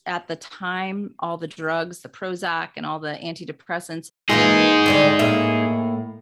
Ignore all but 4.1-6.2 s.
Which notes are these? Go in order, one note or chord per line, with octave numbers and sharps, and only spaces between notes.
E3 A#3 D#4 F4 G#4
D3 G3 C4
A2 A#3 E5